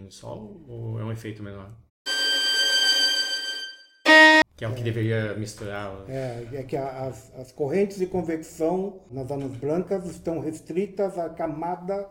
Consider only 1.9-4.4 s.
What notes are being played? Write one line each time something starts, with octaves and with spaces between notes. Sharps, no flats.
G6
D#4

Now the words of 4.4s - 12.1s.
Que é o que deveria misturar. É, é que as, as correntes de convecção nas anãs brancas estão restritas à camada